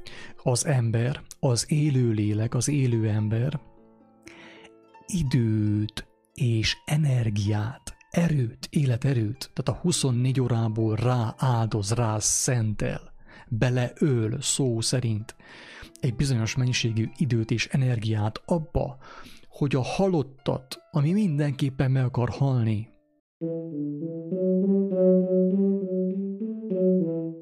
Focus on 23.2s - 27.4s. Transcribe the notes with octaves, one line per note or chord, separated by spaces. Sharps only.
E3
D3
E3
F#3
G3
F#3
F#3
G3
F#3
G3
A3
F#3
E3